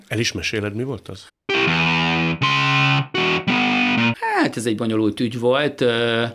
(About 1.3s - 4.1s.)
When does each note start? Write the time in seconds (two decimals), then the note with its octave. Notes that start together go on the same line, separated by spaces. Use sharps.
1.50 E4 G4
1.67 E2
2.42 C#3 C6
3.15 E2 F#4
3.47 G3 B3
3.97 A#2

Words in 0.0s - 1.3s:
El is meséled, mi volt az?